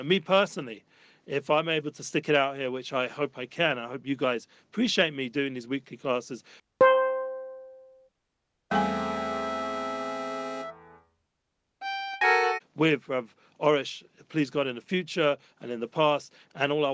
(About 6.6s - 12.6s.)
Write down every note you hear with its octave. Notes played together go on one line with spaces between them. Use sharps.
C5
E2 G3 A3 C4 G#4 E5 G5 G#5
G5
F#4 A4 A#4 G#5 A#6 C#7 D#7